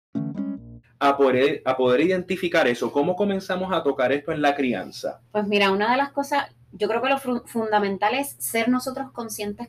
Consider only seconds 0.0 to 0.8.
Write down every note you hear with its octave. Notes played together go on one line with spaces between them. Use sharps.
D3 E3 A3 C#4
G3 G#3 A#3 C#4
A#1